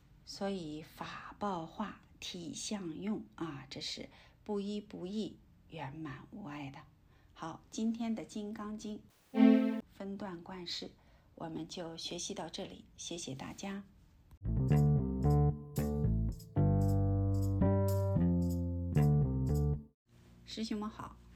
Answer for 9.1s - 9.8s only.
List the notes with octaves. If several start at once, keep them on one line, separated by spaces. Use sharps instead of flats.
A3 C4